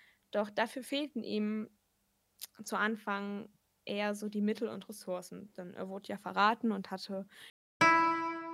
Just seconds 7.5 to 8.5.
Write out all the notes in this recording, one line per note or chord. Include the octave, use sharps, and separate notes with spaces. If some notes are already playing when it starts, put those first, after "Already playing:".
E4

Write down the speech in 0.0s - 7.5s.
Doch dafür fehlten ihm zu Anfang eher so die Mittel und Ressourcen, denn er wurde ja verraten und hatte